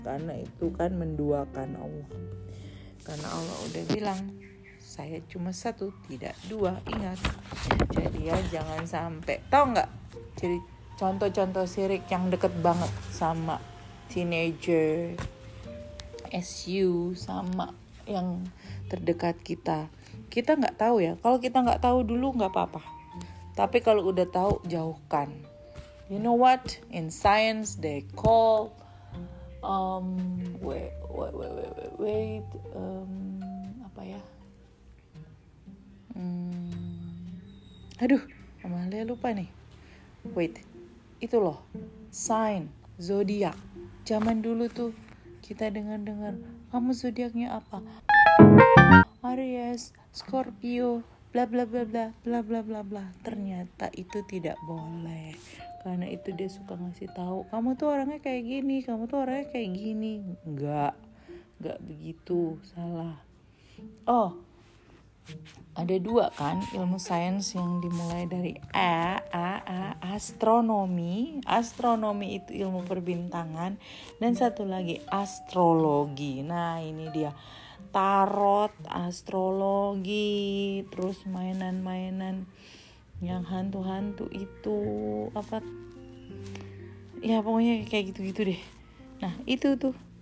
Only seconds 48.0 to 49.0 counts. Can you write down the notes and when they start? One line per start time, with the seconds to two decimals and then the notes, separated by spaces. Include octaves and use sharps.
48.09 G#5 A6
48.26 E5 G#5
48.39 G#2 B2 D3 G#3 A#3 E4
48.58 A#4 C5 A#5
48.76 C#2 F3 G5 D6 G6 A6
48.90 F#2 A#5 F6 G6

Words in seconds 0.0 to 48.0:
Karena itu kan menduakan Allah. Karena Allah udah bilang saya cuma satu tidak dua ingat. Jadi ya jangan sampai tau nggak? Jadi contoh-contoh sirik yang deket banget sama teenager SU sama yang terdekat kita. Kita nggak tahu ya. Kalau kita nggak tahu dulu nggak apa-apa. Tapi kalau udah tahu jauhkan. You know what? In science they call um wait wait wait wait, wait um, apa ya? Hmm, aduh Amalia lupa nih. Wait itu loh. Sign zodiak. Zaman dulu tuh kita dengar-dengar kamu zodiaknya apa?